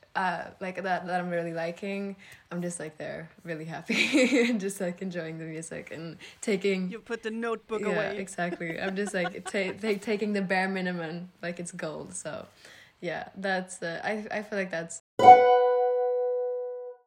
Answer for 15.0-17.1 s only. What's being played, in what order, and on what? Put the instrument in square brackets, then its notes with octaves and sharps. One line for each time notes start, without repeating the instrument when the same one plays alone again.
[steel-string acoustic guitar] B4 F#5